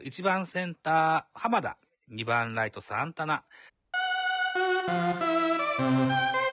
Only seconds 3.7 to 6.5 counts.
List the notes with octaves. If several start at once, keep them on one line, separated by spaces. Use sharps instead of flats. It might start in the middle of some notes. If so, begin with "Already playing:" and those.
F#5
F#4
F3
E4
D5
C3
G5
C5